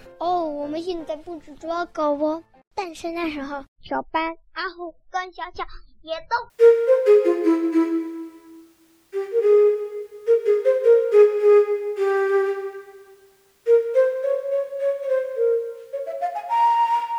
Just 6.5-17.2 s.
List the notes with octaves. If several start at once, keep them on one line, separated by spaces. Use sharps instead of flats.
A#4
C5
G#4
F4
E4
E4
G4
A#4
G#4
A#4
G#4
C5
A#4
G#4
G#4
G4
A#4
C5
C#5
C#5
C#5
C#5
C5
A#4
C#5
E5
F5
G#5
A#5